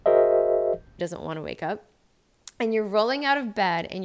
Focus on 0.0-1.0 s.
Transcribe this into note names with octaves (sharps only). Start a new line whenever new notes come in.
F#4 G#4 A#4 C5 D#5 E5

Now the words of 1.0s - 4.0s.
doesn't want to wake up, and you're rolling out of bed and